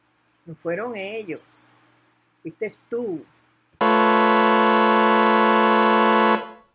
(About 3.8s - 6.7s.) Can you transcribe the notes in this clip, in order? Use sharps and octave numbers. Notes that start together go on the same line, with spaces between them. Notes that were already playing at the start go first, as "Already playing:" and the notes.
A3 F4 B4 C#5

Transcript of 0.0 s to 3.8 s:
no fueron ellos, fuiste tú.